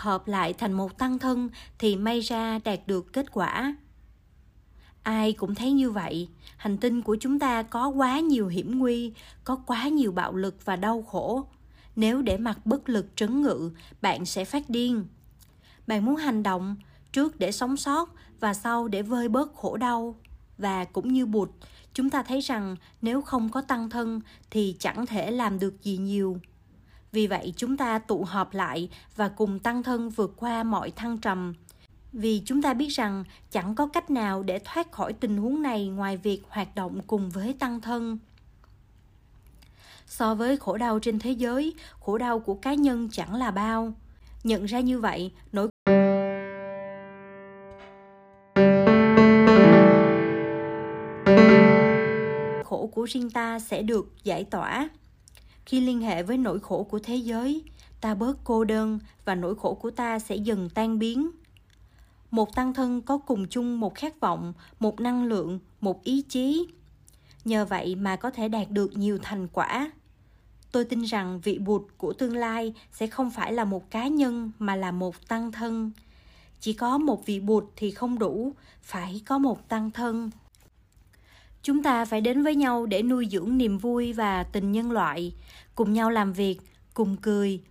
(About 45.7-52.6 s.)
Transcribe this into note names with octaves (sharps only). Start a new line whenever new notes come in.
G3
G3
A3
A3
A3
G3
E3
G3
G3
A3
G3